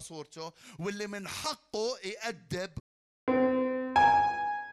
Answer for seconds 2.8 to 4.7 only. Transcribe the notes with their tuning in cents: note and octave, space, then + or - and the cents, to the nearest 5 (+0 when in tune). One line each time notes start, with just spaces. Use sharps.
C4 -30
G#5 -5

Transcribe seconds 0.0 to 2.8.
صورته واللي من حقه يأدب